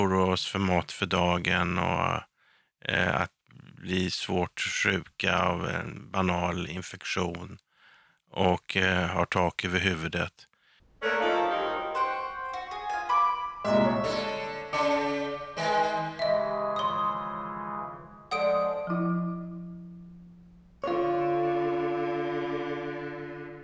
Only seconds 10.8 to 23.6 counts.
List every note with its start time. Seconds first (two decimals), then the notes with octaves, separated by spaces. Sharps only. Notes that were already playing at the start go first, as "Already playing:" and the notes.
11.02 A3 A#3 C#4 B4 C#5 D5
11.20 F3 A3 A#3 D#4
11.50 G2 F3 F#3 D#4 G4 A#4
11.95 C5 F#5 G5 C#6
12.53 F#4
12.71 G#4
12.90 F4 G#5
13.09 B5 D6
13.64 C2 A#2 G#3 E5
13.85 C#5
14.04 D3 A4
14.73 C#3 D6 C#7
15.57 D#3 G#3
16.19 C#3 E3 G#3 G4 D#5 E5
16.76 D#3 F3 C#5 C6 D#6
18.31 F3 G#3 D4 A4 D5 F#5 D#6 D7
18.87 F3 E4
20.84 D3 F4 C#5